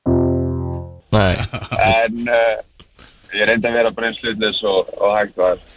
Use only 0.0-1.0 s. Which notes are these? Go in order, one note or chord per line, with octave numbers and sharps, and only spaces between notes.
F2 C3 F3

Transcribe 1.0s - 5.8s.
Nei, En uh, ég reyndi að vera hlutlis og, og hægt var.